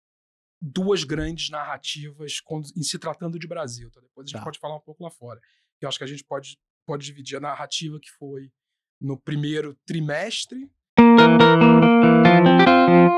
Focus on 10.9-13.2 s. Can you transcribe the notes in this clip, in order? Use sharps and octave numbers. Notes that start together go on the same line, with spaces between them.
A#3
E3 A#4
E3 A#4
A#3
A#3
E3
F3 F4
C4
G4
C4 F4
F3